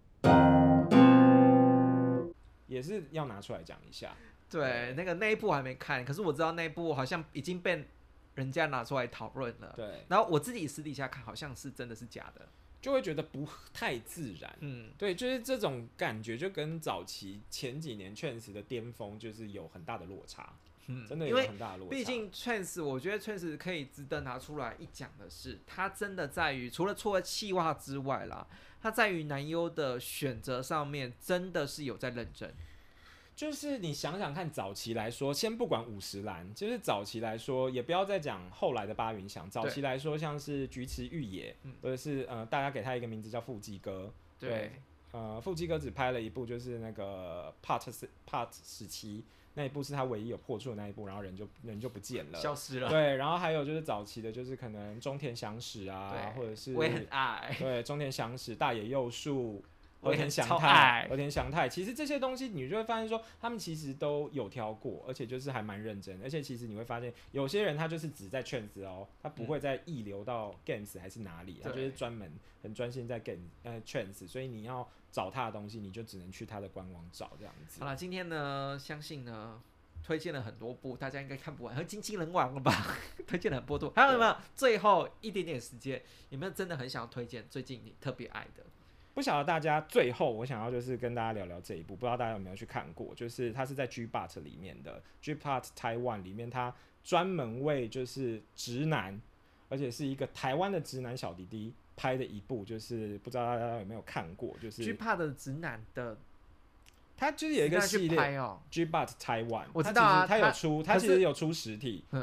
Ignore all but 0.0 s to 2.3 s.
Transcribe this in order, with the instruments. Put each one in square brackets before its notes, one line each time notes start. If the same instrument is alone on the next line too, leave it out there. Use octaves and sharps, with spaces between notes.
[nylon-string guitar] F2 D#3 F#5
B2 F3 G3 C4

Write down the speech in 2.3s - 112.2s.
也是要拿出来讲一下。对，那个那一部我还没看，可是我知道那一部好像已经被人家拿出来讨论了。对，然后我自己私底下看，好像是真的是假的。就会觉得不太自然。嗯，对，就是这种感觉，就跟早期前几年确实的巅峰，就是有很大的落差，嗯真的有很大的落差。毕竟 Trans，我觉得 Trans 可以值得拿出来一讲的是，它真的在于除了除了气袜之外啦，它在于男优的选择上面真的是有在认真。就是你想想看，早期来说，先不管五十岚，就是早期来说，也不要再讲后来的八云翔。早期来说，像是菊池玉也，嗯或者是呃，大家给他一个名字叫腹肌哥。对 呃，腹肌哥只拍了一部，就是那个 Part 十 Part 十七 那一部是他唯一有破处的那一部，然后人就人就不见了。消失了。对，然后还有就是早期的，就是可能中田祥史啊，或者是我也很爱。对，中田祥史、大野佑树、我也很和田祥太爱、和田祥太，其实这些东西你就会发现说，他们其实都有挑过，而且就是还蛮认真，而且其实你会发现，有些人他就是只在圈子哦，他不会再溢流到 games 还是哪里，他就是对专门 很专心在 game 呃圈子，所以你要找他的东西，你就只能去他的官网找这样子好。了，今天呢，相信呢。推荐了很多部，大家应该看不完，和经纪人网了吧？推荐了很多部，还有没有？最后一点点时间，有没有真的很想要推荐最近你特别爱的？不晓得大家最后我想要就是跟大家聊聊这一部，不知道大家有没有去看过？就是它是在 G Bot 里面的 G Bot Taiwan 里面，它专门为就是直男，而且是一个台湾的直男小弟弟拍的一部，就是不知道大家有没有看过？就是 G But 的直男的 它就是有一个系列拍哦，G Bot Taiwan，我知道啊它其实它有出，它其实有出实体，嗯。